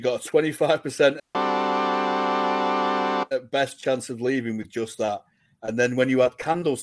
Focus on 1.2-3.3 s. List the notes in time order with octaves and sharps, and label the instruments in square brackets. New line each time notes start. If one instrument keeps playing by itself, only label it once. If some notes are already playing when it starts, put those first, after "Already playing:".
[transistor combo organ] G3 C4 D4 F#4 A4